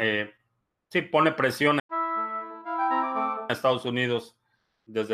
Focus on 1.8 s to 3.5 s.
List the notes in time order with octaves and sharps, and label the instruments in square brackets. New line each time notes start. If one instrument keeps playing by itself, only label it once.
[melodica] E4 E5
A3
E4
E4 F5
G5
C4 A#5
D6
A3 D6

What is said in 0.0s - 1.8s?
eh, sí pone presión